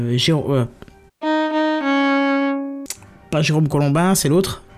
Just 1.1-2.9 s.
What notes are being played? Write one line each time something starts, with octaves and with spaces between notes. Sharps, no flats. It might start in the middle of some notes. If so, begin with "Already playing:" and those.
D#4
D#4
C#4